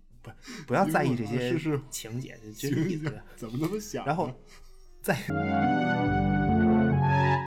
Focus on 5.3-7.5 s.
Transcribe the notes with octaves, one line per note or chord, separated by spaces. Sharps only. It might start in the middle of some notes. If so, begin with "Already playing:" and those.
Already playing: F#2 D#3 G#3 C#4 F5
F#5
E2 B2 G3 B3 D4 F#5
A1 G2 D3 G3
F2 C#3 F3 A3
F#2 C#3 F#3 G#5
A5
A#5
B5